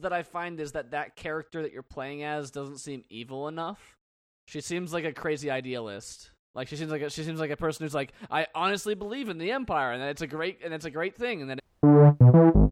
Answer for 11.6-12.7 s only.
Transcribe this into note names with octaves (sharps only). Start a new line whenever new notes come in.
D3
B2
E3
G#1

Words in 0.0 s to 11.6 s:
that I find is that that character that you're playing as doesn't seem evil enough. She seems like a crazy idealist. Like she seems like a, she seems like a person who's like I honestly believe in the empire and that it's a great and it's a great thing and that